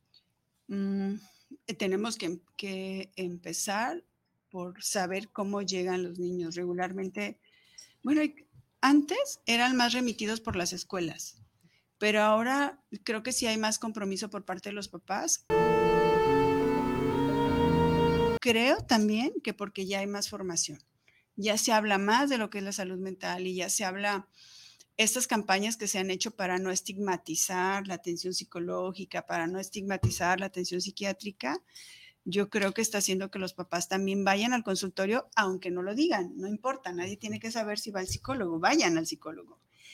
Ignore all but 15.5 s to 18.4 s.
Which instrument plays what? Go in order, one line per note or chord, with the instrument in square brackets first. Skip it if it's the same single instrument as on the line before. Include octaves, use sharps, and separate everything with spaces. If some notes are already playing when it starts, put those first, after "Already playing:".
Already playing: [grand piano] D3 E3 F3 D4 [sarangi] A4
[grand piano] A#3
F3
D4
F#3
C#3
C#3
[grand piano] B3 [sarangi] A4
[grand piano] F#3
C#3
[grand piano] C#3 [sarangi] A#4
[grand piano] G#3
E2
E3
C#3
G#3
A3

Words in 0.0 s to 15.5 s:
Mm, eh, tenemos que, que, empezar por saber cómo llegan los niños regularmente. Bueno, antes eran más remitidos por las escuelas, pero ahora creo que sí hay más compromiso por parte de los papás.